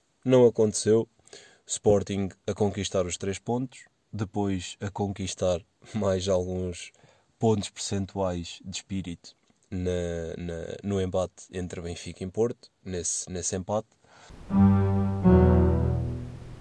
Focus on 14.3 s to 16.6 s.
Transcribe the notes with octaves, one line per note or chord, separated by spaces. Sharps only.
G2 G3
E2 B2 F#3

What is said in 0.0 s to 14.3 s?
Não aconteceu. Sporting a conquistar os três pontos, depois a conquistar mais alguns pontos percentuais de espírito na, na, no embate entre Benfica e Porto, nesse, nesse empate